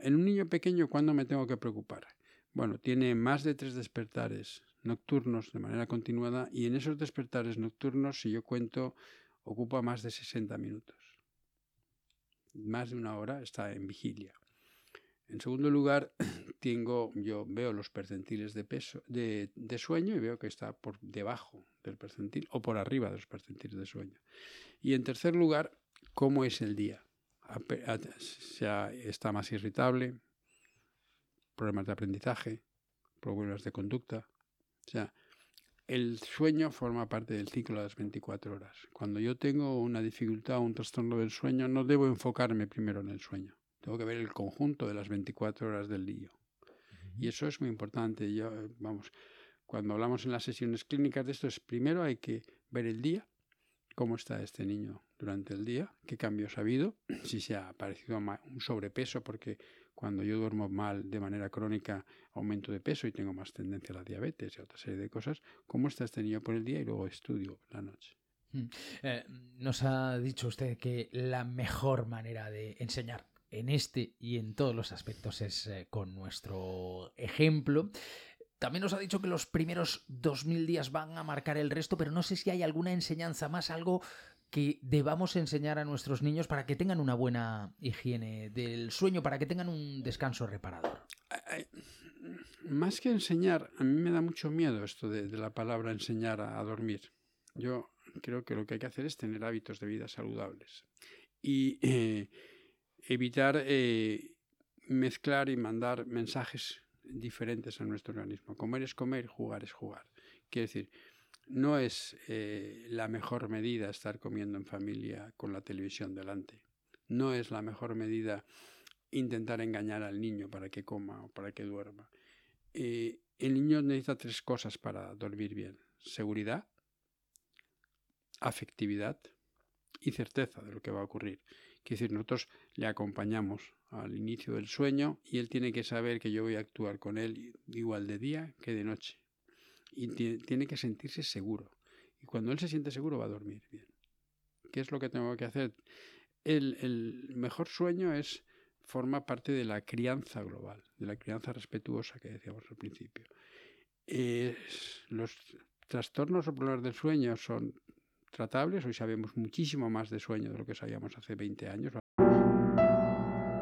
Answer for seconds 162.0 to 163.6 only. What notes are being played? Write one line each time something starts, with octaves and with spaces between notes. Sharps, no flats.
B1 A#2 G3
E5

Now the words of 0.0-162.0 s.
En un niño pequeño, ¿cuándo me tengo que preocupar? Bueno, tiene más de tres despertares nocturnos de manera continuada y en esos despertares nocturnos, si yo cuento, ocupa más de 60 minutos. Más de una hora está en vigilia. En segundo lugar, tengo, yo veo los percentiles de peso de, de, sueño y veo que está por debajo del percentil o por arriba de los percentiles de sueño. Y en tercer lugar, cómo es el día. está más irritable, problemas de aprendizaje, problemas de conducta. O sea, el sueño forma parte del ciclo de las 24 horas. Cuando yo tengo una dificultad o un trastorno del sueño, no debo enfocarme primero en el sueño. Tengo que ver el conjunto de las 24 horas del día. Y eso es muy importante. Yo, vamos, cuando hablamos en las sesiones clínicas de esto, es primero hay que ver el día, cómo está este niño durante el día, qué cambios ha habido, si se ha aparecido un sobrepeso, porque cuando yo duermo mal de manera crónica aumento de peso y tengo más tendencia a la diabetes y a otra serie de cosas, cómo está este niño por el día y luego estudio la noche. Hmm. Eh, nos ha dicho usted que la mejor manera de enseñar en este y en todos los aspectos es eh, con nuestro ejemplo. También nos ha dicho que los primeros 2000 días van a marcar el resto, pero no sé si hay alguna enseñanza más, algo que debamos enseñar a nuestros niños para que tengan una buena higiene del sueño, para que tengan un descanso reparador. Más que enseñar, a mí me da mucho miedo esto de, la palabra enseñar a, dormir. Yo creo que lo que hay que hacer es tener hábitos de vida saludables y eh, evitar eh, mezclar y mandar mensajes diferentes a nuestro organismo. Comer es comer, jugar es jugar. Quiere decir, no es eh, la mejor medida estar comiendo en familia con la televisión delante. No es la mejor medida intentar engañar al niño para que coma o para que duerma. Eh, el niño necesita tres cosas para dormir bien. Seguridad, afectividad y certeza de lo que va a ocurrir. Quiere decir, nosotros le acompañamos al inicio del sueño y él tiene que saber que yo voy a actuar con él igual de día que de noche. Y tiene que sentirse seguro. Y cuando él se siente seguro va a dormir bien. ¿Qué es lo que tengo que hacer? El, mejor sueño es forma parte de la crianza global, de la crianza respetuosa que decíamos al principio. los trastornos o problemas del sueño son tratables, hoy sabemos muchísimo más de sueño de lo que sabíamos hace 20 años o